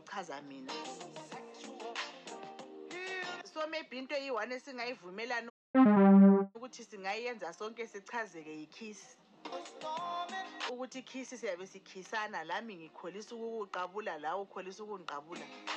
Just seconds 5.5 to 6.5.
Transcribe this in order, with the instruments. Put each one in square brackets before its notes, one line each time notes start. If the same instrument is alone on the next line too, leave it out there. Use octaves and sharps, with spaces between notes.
[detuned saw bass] C4
G#3
G3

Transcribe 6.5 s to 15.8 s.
ukuthi singayenza sonke sichazeke yikhisi ukuthi ikhisi siyabe sikhisana lami ngikholisa ukukuqabula lawe ukholisa ukungiqabula